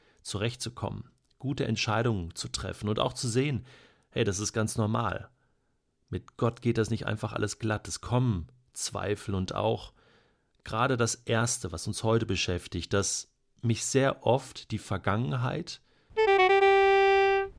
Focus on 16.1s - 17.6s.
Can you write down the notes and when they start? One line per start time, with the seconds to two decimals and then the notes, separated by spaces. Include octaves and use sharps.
16.18 A4
16.27 G4
16.38 F#4
16.49 G4
16.62 G4